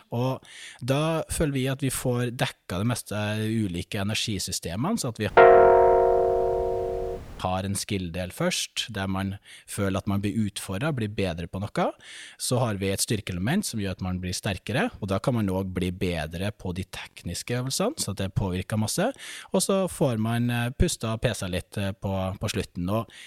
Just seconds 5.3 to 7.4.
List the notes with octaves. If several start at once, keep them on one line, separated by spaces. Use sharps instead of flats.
F#4 A#4 C5 E5 F5 A#5